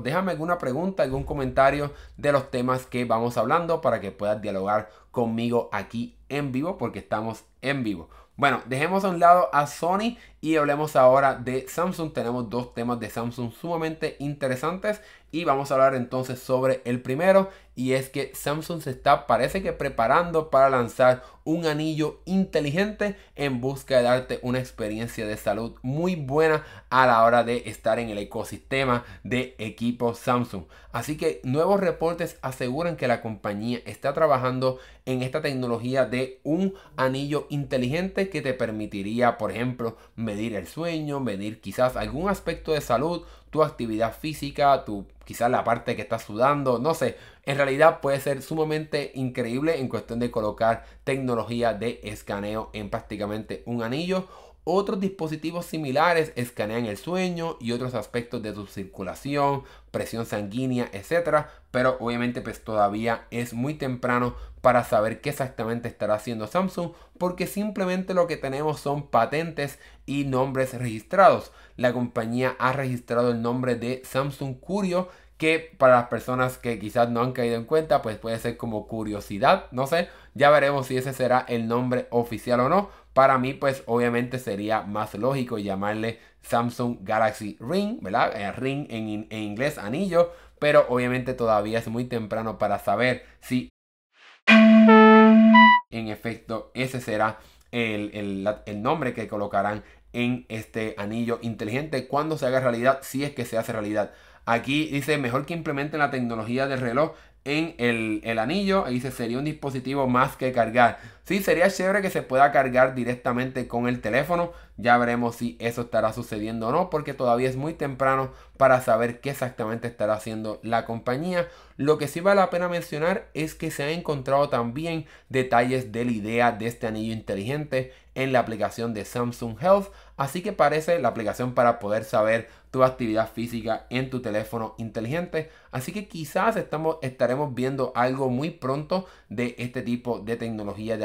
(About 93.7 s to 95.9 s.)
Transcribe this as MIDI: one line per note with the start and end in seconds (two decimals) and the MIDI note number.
94.49 95.64 57
94.88 95.31 69
95.54 95.76 83